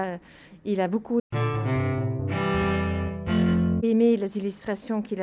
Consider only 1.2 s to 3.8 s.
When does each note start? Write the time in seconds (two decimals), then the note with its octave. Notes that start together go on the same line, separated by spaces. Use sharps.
1.32 A#2 D3
1.54 A2
1.65 C3
1.76 G2
1.97 A2
2.19 G2
2.29 E3 G3
2.54 E2
2.62 F2
3.26 F2 F3 A3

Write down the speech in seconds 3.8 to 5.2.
aimé les illustrations qu'il